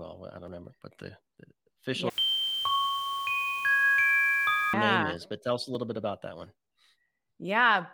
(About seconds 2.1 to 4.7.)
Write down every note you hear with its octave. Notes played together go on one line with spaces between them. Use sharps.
G7
C#6
D#7
G#6
D7
D#6